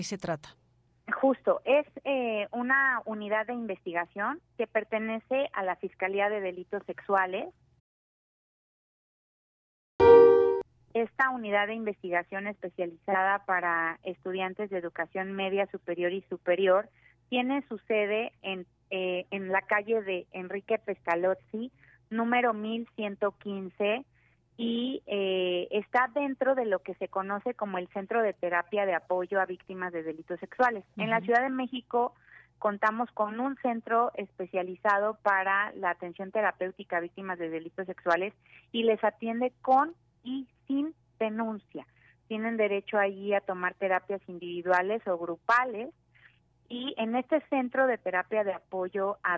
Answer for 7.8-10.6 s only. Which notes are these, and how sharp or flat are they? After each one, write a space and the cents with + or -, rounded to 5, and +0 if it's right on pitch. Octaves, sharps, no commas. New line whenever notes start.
C#4 +0 G4 -15 A#4 +10